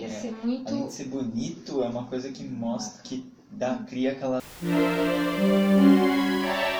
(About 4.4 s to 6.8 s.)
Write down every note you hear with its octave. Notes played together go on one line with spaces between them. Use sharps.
F3 D4 A#4 C5 E5
C5 D5
G3 D5
C#4 F#4 C6
B5 G#6
C#5 D5 E5 G5 A5 A#5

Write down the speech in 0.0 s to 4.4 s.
ia é. ser muito Além de ser bonito, é uma coisa que mostra, que dá, cria aquela